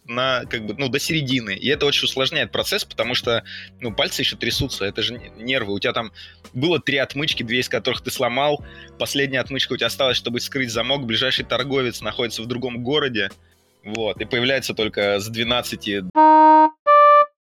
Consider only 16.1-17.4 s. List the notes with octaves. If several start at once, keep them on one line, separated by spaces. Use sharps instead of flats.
D#4
D5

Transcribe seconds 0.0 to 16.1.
на, как бы, ну, до середины. И это очень усложняет процесс, потому что, ну, пальцы еще трясутся, это же нервы. У тебя там было три отмычки, две из которых ты сломал. Последняя отмычка у тебя осталась, чтобы скрыть замок. Ближайший торговец находится в другом городе. Вот, и появляется только с 12